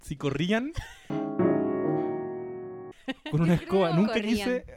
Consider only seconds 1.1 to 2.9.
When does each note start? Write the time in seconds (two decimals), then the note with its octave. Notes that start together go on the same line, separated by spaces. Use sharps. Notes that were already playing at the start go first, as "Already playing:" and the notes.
Already playing: D#3 G#3 C#4 E4
1.39 D#3 F#3 G#3 C#4 E4
1.84 D#3 A#3 E4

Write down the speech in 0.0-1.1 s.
Si corrían